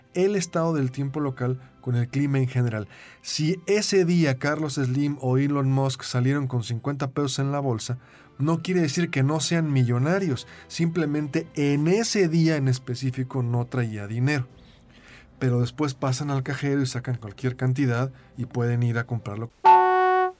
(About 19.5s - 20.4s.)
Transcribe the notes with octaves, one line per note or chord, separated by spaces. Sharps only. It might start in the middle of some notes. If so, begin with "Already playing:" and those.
F#4 A5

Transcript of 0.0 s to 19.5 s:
el estado del tiempo local con el clima en general. Si ese día Carlos Slim o Elon Musk salieron con 50 pesos en la bolsa, no quiere decir que no sean millonarios, simplemente en ese día en específico no traía dinero. Pero después pasan al cajero y sacan cualquier cantidad y pueden ir a comprar lo